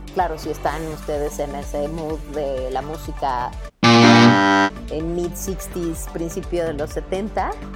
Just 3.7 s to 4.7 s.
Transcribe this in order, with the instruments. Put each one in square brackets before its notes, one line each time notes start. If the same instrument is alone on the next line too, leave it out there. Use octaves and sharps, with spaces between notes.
[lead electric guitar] A#2
[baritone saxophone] G2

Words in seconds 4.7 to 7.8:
en mid-60s, principio de los 70,